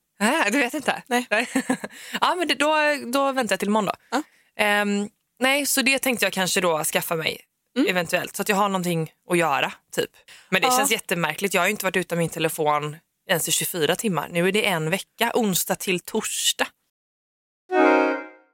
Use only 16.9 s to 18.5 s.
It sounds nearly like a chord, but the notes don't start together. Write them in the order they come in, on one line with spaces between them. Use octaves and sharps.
F#4 D#4 C#4 A#4 C5